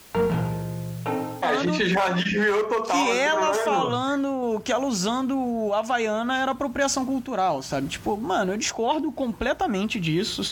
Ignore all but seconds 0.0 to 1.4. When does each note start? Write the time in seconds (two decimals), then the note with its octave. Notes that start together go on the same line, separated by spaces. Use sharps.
0.15 G1 F#3 A#3 A#4
0.30 A#2 E3 F3 G#3 B3
1.06 C4 D#4 A4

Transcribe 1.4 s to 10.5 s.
É, a gente já desviou total. Que ela falou falando que ela usando Havaiana era apropriação cultural, sabe? Tipo, mano, eu discordo completamente disso.